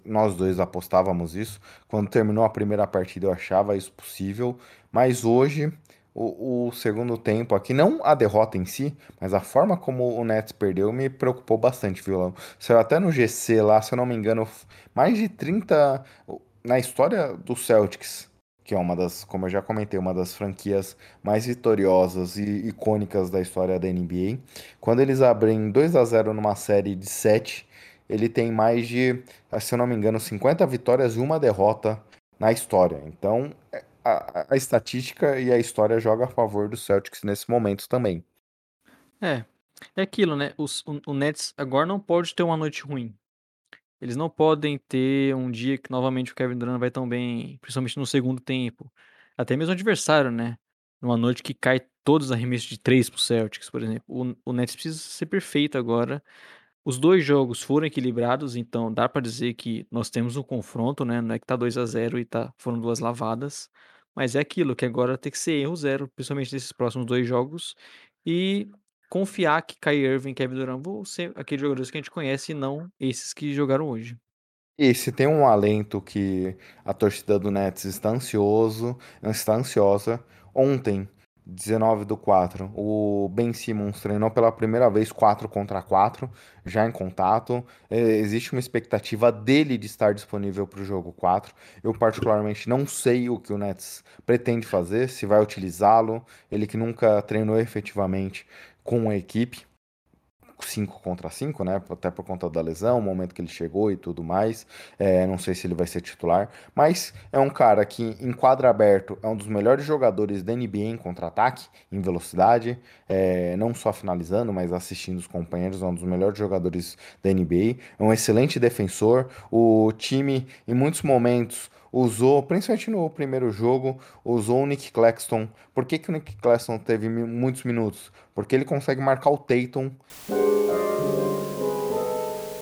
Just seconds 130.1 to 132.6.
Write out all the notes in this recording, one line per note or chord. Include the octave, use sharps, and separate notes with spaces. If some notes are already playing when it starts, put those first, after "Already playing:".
G#3 B3 D4 G4 C5 F#5
F#3 F4 C5 D5 D#5 F5
D3 E3 G3 C#4
F4 C5
C4 G#4 B4
B3 A4 D#5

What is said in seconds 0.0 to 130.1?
Nós dois apostávamos isso. Quando terminou a primeira partida, eu achava isso possível. Mas hoje, o, o, segundo tempo aqui, não a derrota em si, mas a forma como o Nets perdeu me preocupou bastante, viu? Saiu até no GC lá, se eu não me engano, mais de 30 na história do Celtics que é uma das, como eu já comentei, uma das franquias mais vitoriosas e icônicas da história da NBA. Quando eles abrem 2 a 0 numa série de 7, ele tem mais de, se eu não me engano, 50 vitórias e uma derrota na história. Então, é, a, a estatística e a história joga a favor do Celtics nesse momento também. É, é aquilo, né? Os, o, o Nets agora não pode ter uma noite ruim. Eles não podem ter um dia que novamente o Kevin Durant vai tão bem, principalmente no segundo tempo. Até mesmo o adversário, né? Numa noite que cai todos os arremessos de três pro Celtics, por exemplo. O, o Nets precisa ser perfeito agora. Os dois jogos foram equilibrados, então dá para dizer que nós temos um confronto, né? Não é que tá 2 a 0 e tá, foram duas lavadas. Mas é aquilo que agora tem que ser erro zero, principalmente nesses próximos dois jogos. E confiar que Kyrie Irving e Kevin Durant vão ser aqueles jogadores que a gente conhece e não esses que jogaram hoje. E se tem um alento que a torcida do Nets está ansioso, está ansiosa. Ontem, 19 do 4, o Ben Simmons treinou pela primeira vez 4 contra 4, já em contato. É, existe uma expectativa dele de estar disponível para o jogo 4. Eu, particularmente, não sei o que o Nets pretende fazer, se vai utilizá-lo. Ele que nunca treinou efetivamente com a equipe. 5 contra 5, né? Até por conta da lesão, o momento que ele chegou e tudo mais. É, não sei se ele vai ser titular, mas é um cara que em quadro aberto é um dos melhores jogadores da NBA em contra-ataque, em velocidade, é, não só finalizando, mas assistindo os companheiros, é um dos melhores jogadores da NBA. É um excelente defensor. O time, em muitos momentos, usou, principalmente no primeiro jogo, usou o Nick Claxton. Por que, que o Nick Claxton teve muitos minutos? Porque ele consegue marcar o Tatum